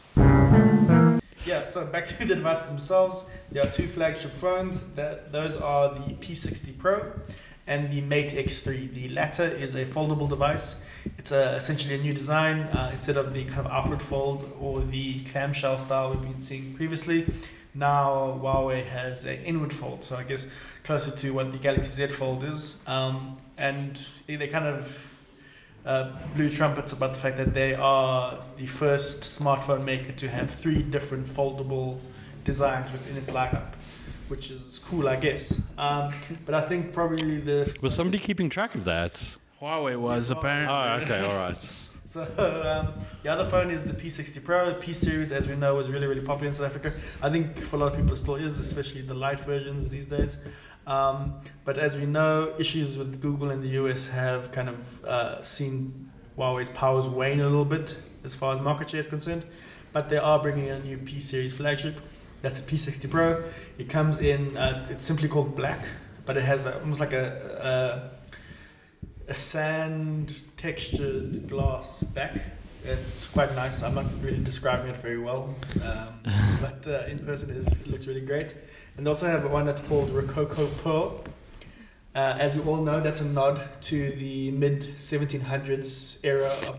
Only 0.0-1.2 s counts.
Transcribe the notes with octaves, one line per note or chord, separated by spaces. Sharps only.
F#1 C2 G2 C#3
A#2 D3 G#3 A3
E3 A#3